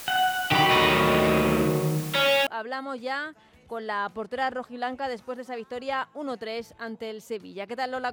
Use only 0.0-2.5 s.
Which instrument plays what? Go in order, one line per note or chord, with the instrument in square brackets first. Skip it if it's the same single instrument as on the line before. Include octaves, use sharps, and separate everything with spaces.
[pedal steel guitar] F#5
[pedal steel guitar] D#3 F#3 B5 [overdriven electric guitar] G4
[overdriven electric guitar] D2 D#4
C#4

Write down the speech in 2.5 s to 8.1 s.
Hablamos ya con la portera rojiblanca después de esa victoria 1-3 ante el Sevilla. ¿Qué tal Lola?